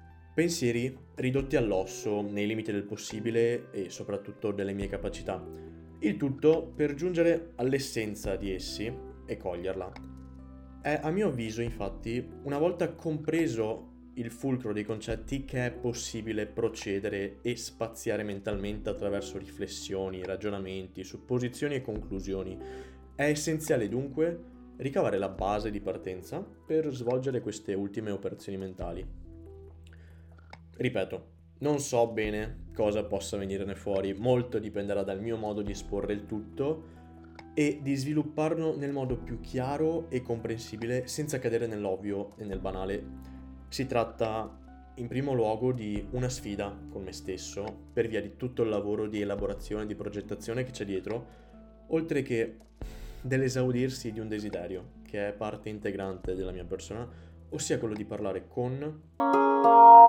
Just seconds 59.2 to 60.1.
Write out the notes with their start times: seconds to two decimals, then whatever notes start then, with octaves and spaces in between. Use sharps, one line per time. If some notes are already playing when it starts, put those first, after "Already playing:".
Already playing: A#3 C#4
59.33 G#4
59.64 A#3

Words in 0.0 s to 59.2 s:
Pensieri ridotti all'osso nei limiti del possibile e soprattutto delle mie capacità il tutto per giungere all'essenza di essi e coglierla. È a mio avviso, infatti, una volta compreso il fulcro dei concetti che è possibile procedere e spaziare mentalmente attraverso riflessioni, ragionamenti, supposizioni e conclusioni. È essenziale dunque ricavare la base di partenza per svolgere queste ultime operazioni mentali. Ripeto, non so bene cosa possa venirne fuori, molto dipenderà dal mio modo di esporre il tutto e di svilupparlo nel modo più chiaro e comprensibile senza cadere nell'ovvio e nel banale. Si tratta in primo luogo di una sfida con me stesso per via di tutto il lavoro di elaborazione e di progettazione che c'è dietro, oltre che dell'esaudirsi di un desiderio che è parte integrante della mia persona, ossia quello di parlare con